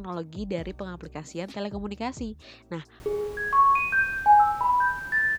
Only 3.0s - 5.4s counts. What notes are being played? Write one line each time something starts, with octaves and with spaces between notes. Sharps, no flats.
G#4
G#6
C#6
D#7
G6
G#5
E6
B5
G6
A6